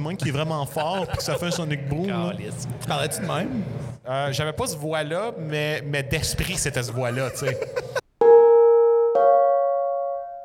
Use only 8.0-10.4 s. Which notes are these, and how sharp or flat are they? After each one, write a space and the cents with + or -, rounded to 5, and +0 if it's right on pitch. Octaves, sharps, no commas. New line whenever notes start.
A#4 +0 G#5 +0
C#5 +5 F5 +0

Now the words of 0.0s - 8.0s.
mains qui est vraiment fort puis que ça fait un Sonic Boom. Tu parlais-tu de même? Euh, J'avais pas ce voix-là, mais, mais d'esprit, c'était ce voix-là, tu sais.